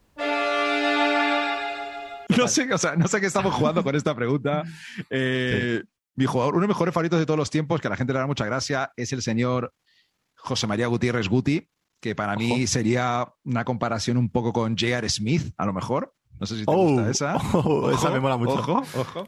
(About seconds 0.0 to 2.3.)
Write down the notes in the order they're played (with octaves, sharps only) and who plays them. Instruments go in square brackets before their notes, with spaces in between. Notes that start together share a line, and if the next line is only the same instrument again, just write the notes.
[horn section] D4 [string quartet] G#4 F5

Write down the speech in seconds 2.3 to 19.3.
No sé, o sea, no sé qué estamos jugando con esta pregunta. Eh, Mi jugador, uno de mis mejores favoritos de todos los tiempos, que a la gente le da mucha gracia, es el señor José María Gutiérrez Guti, que para mí sería una comparación un poco con J.R. Smith, a lo mejor. No sé si te Oh, gusta esa. oh, esa me mola mucho. Ojo, ojo.